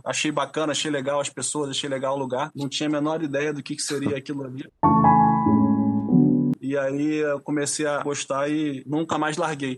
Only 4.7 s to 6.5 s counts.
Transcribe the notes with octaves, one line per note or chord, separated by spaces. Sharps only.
C#3 E3 A3 A5 C#6
G#5 B5
A2 G#3 C#4
D3 F#3 B3